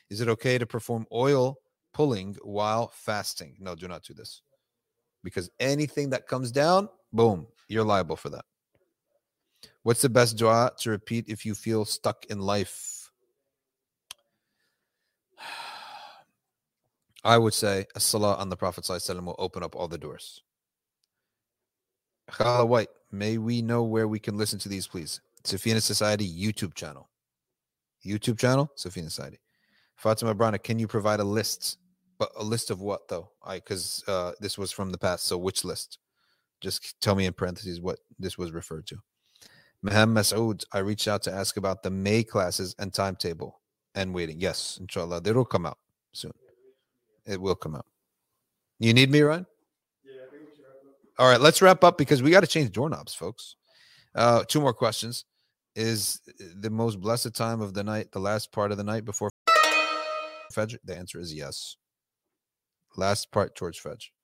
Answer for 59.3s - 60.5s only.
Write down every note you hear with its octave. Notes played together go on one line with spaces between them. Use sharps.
E5
D#5
D#4
D#5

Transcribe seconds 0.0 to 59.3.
Is it okay to perform oil pulling while fasting? No, do not do this. because anything that comes down, boom, you're liable for that. What's the best dua to repeat if you feel stuck in life? I would say salah on the Prophet will open up all the doors. Khala White, may we know where we can listen to these, please? Safina Society YouTube channel. YouTube channel, Safina Society. Fatima Brana, can you provide a list? But a list of what though? I because uh, this was from the past. So which list? Just tell me in parentheses what this was referred to. Maham Masood, I reached out to ask about the May classes and timetable and waiting. Yes, inshallah. they will come out soon. It will come out. You need me, Ryan? Yeah. All right, let's wrap up because we got to change doorknobs, folks. Uh, two more questions. Is the most blessed time of the night the last part of the night before